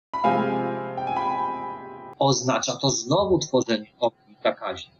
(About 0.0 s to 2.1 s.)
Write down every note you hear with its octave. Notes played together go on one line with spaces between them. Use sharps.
B5
C3 F3 G#3 C4 F5 G#5
G5
G#5
G5 B5